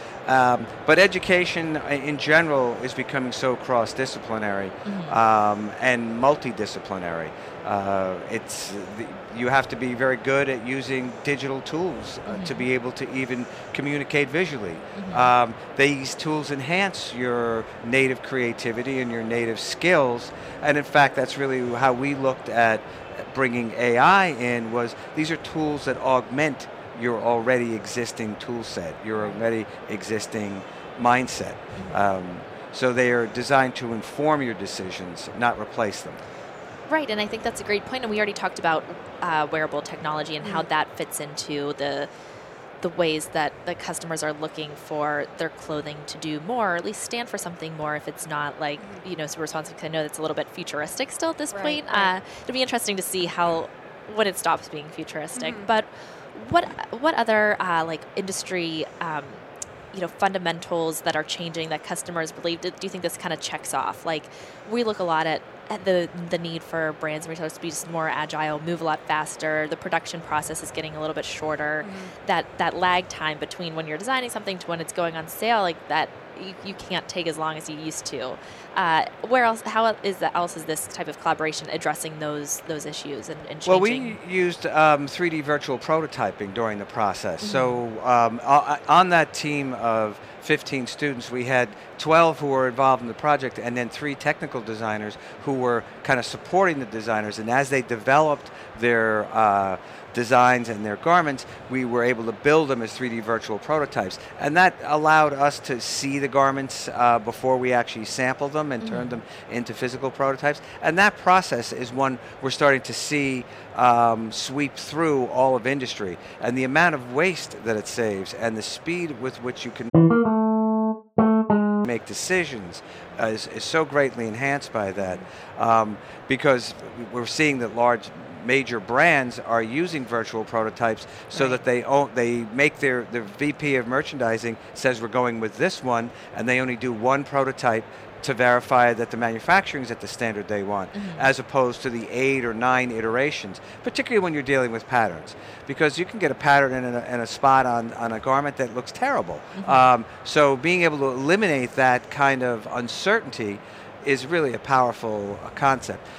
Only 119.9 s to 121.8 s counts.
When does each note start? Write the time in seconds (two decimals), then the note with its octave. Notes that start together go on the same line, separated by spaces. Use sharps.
119.95 E3
120.10 A#3
120.25 A3
121.18 A3
121.50 G#3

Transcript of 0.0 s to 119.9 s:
Um, but education in general is becoming so cross-disciplinary mm-hmm. um, and multidisciplinary. Uh, it's the, you have to be very good at using digital tools uh, mm-hmm. to be able to even communicate visually. Mm-hmm. Um, these tools enhance your native creativity and your native skills, and in fact, that's really how we looked at bringing AI in was these are tools that augment your already existing tool set, your already existing mindset. Um, so they are designed to inform your decisions, not replace them. Right, and I think that's a great point. And we already talked about uh, wearable technology and how mm-hmm. that fits into the the ways that the customers are looking for their clothing to do more, or at least stand for something more if it's not like, mm-hmm. you know, super responsive. Cause I know that's a little bit futuristic still at this right, point. Right. Uh, it'll be interesting to see how, when it stops being futuristic. Mm-hmm. But what, what other uh, like industry, um, you know, fundamentals that are changing that customers believe, do, do you think this kind of checks off? Like, we look a lot at the the need for brands and retailers to be just more agile, move a lot faster. The production process is getting a little bit shorter. Mm-hmm. That that lag time between when you're designing something to when it's going on sale, like that, you, you can't take as long as you used to. Uh, where else? How is that? Else is this type of collaboration addressing those those issues and, and Well, we used um, 3D virtual prototyping during the process. Mm-hmm. So um, on that team of 15 students, we had 12 who were involved in the project and then three technical designers who were kind of supporting the designers. And as they developed their uh, designs and their garments, we were able to build them as 3D virtual prototypes. And that allowed us to see the garments uh, before we actually sampled them and mm-hmm. turned them into physical prototypes. And that process is one we're starting to see um, sweep through all of industry. And the amount of waste that it saves and the speed with which you can